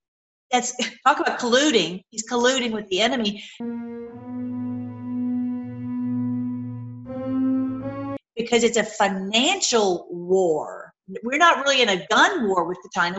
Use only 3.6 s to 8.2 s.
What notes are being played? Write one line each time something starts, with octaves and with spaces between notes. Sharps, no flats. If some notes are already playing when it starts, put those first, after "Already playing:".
Already playing: A#3
A2 B3
A#2
A2 C4
C#4